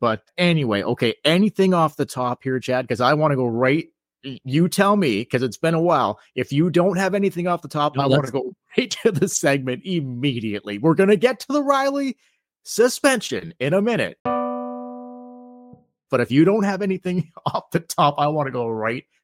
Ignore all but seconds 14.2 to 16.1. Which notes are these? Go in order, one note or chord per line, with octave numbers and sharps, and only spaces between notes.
B3 D5